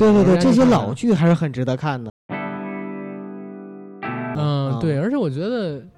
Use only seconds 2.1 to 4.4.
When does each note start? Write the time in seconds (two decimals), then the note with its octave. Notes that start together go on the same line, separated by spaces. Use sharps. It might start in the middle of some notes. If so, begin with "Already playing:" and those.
2.31 D3 G3 B3 E4 A4
4.03 B2 A3 E4 G4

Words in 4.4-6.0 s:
嗯，啊对，，而且我觉得